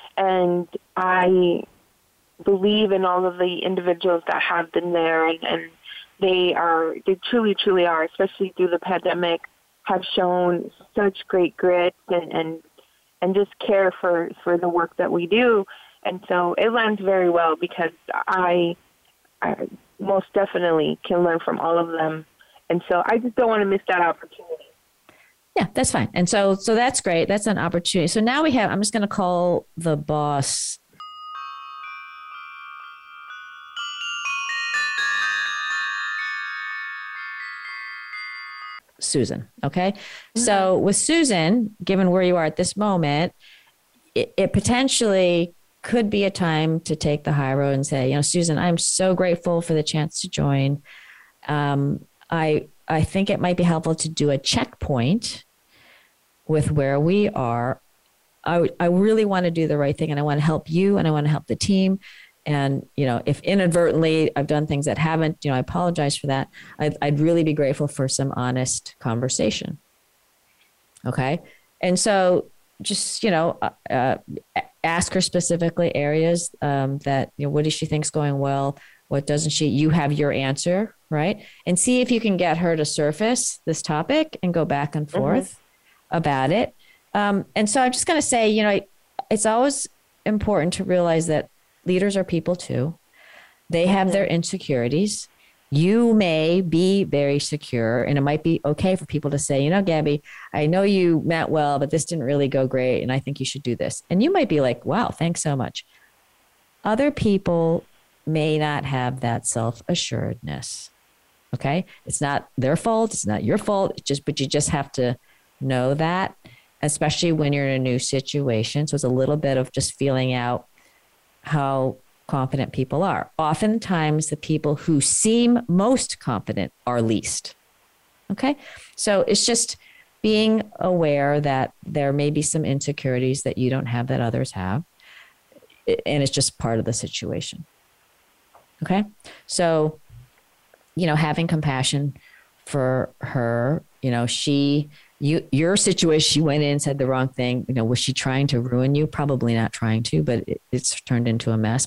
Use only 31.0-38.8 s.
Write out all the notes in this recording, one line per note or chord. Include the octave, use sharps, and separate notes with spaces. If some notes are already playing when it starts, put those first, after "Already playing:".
Already playing: D#6
C#6 E6 G6
C#6 F#6 D7
D6 F6
D6 F6
D#6 F#6
D6 F6 F#7
F7
C#6 F6 D#7
A#6
D6 F#6 A6
G#6
D#6 G6
G#6
C#6 F6 A6
C#6 F#6 C#7
D6 F#6
C#6 F6 C7
B6
C#6 F6 C7
D#6 F#6 C7
D#6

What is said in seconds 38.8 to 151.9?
Susan, okay? Mm-hmm. So with Susan, given where you are at this moment, it, it potentially could be a time to take the high road and say, you know, Susan, I'm so grateful for the chance to join. Um, I I think it might be helpful to do a checkpoint with where we are. I, I really want to do the right thing and I want to help you and I want to help the team. And, you know, if inadvertently I've done things that haven't, you know, I apologize for that. I'd, I'd really be grateful for some honest conversation. Okay. And so just, you know, uh, uh, ask her specifically areas um, that, you know, what does she think's going well? What doesn't she? You have your answer, right? And see if you can get her to surface this topic and go back and mm-hmm. forth. Mm-hmm about it. Um, and so I'm just going to say, you know, it's always important to realize that leaders are people too. They have their insecurities. You may be very secure, and it might be okay for people to say, you know, Gabby, I know you meant well, but this didn't really go great, and I think you should do this. And you might be like, wow, thanks so much. Other people may not have that self assuredness. Okay. It's not their fault. It's not your fault. It's just, but you just have to know that, especially when you're in a new situation. So it's a little bit of just feeling out how confident people are. Oftentimes, the people who seem most confident are least. Okay. So it's just being aware that there may be some insecurities that you don't have that others have. And it's just part of the situation. Okay. So, you know, having compassion for her, you know, she you your situation she went in said the wrong thing. You know was she trying to ruin you? Probably not trying to but it, it's turned into a mess.